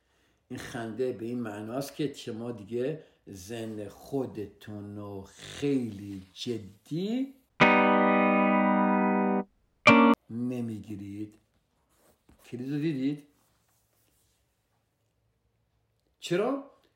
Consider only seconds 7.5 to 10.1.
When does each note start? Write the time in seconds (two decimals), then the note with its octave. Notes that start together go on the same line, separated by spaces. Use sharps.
7.61 G3 B3 D#4
9.87 A#3 C#4 D4 D5